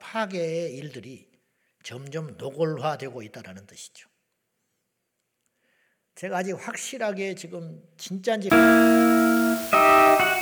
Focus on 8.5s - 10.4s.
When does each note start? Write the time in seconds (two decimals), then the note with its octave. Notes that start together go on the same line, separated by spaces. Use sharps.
8.52 A#3 E4
9.73 D#4 G4 D#5 E5
10.20 F#4 F#5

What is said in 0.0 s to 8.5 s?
파괴의 일들이 점점 노골화되고 있다는 뜻이죠. 제가 아직 확실하게 지금 진짜인지